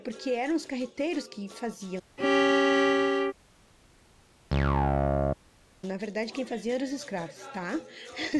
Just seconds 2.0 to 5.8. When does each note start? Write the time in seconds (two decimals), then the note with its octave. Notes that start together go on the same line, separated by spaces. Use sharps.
2.21 C#4 G4
4.51 C#2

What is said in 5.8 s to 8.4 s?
Na verdade, quem fazia eram os escravos, tá?